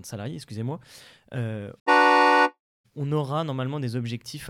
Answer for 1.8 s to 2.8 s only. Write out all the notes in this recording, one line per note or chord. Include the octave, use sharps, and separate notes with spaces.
D4 F#4 B4 A#5